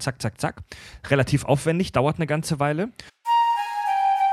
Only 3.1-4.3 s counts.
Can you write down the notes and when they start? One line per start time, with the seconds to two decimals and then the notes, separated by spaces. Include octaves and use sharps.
3.26 A#5
3.56 G#5
3.86 G5
4.17 G5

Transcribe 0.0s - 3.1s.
zack, zack, zack. Relativ aufwendig, dauert eine ganze Weile.